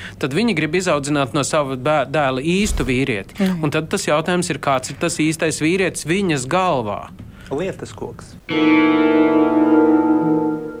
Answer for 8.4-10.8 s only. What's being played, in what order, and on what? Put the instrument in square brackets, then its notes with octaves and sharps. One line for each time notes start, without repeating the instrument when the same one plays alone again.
[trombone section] A#2 B3 A4 [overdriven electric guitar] E3 [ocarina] D#4 [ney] A#4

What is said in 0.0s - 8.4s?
Tad viņi grib izaudzināt no sava dēla īstu vīrieti. Mm. Un tad tas jautājums ir, kāds ir tas īstais vīrietis viņas galvā. Lietas koks.